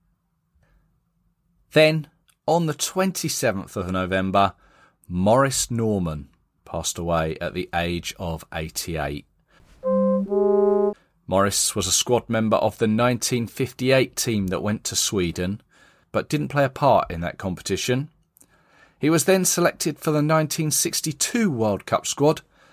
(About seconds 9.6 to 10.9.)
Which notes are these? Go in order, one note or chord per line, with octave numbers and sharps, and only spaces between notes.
G3 C5
G#3 G4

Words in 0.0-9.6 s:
Then, on the 27th of November, Maurice Norman passed away at the age of 88.